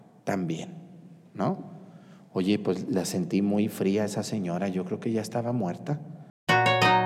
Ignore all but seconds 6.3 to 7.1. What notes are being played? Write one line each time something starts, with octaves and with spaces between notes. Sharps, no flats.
A#2 F#4
C#5
F#3 D#4 D#5